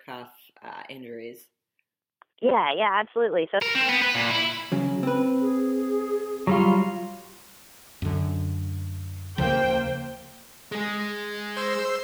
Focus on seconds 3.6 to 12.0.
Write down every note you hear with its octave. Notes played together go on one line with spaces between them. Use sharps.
A#4
C4
B3
B4
A#2
E4
C#3 F#3
C4 B4
G#4
F#3 G3 F4
F#2 D3
D#2 C#3 F3 A#3 C5 G5
G#3 G#4
C5 C6 E6